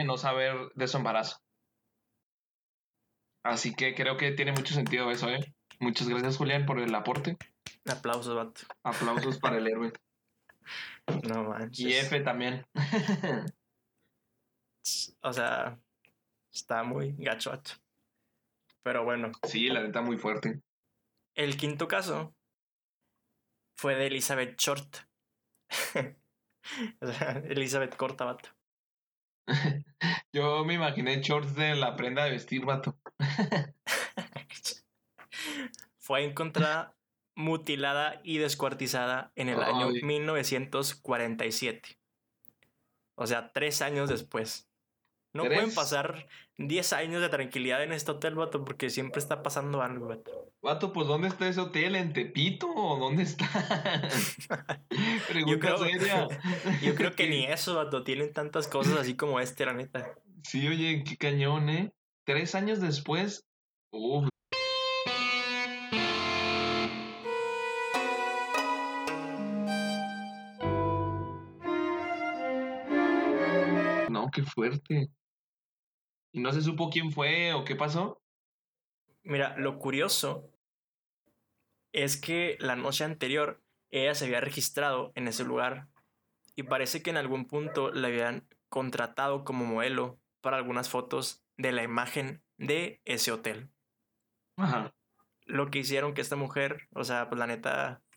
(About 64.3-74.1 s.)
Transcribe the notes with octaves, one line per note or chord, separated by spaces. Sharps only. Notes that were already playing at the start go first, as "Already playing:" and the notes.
C5
B3
A3 F4
A#4 B4
B3 C4 F#4
C#4 D#5 B5
D#3
G#3
G5
G1 E4 B4 F#5
D#4 F4
F5
C4
D4 E4 F4 G#4 D5
F3 D4 D#4 G4 C#5
E4 D#5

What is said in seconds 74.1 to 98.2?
no, qué fuerte. ¿Y no se supo quién fue o qué pasó? Mira, lo curioso es que la noche anterior ella se había registrado en ese lugar y parece que en algún punto la habían contratado como modelo para algunas fotos de la imagen de ese hotel. Ajá. Lo que hicieron que esta mujer, o sea, pues la neta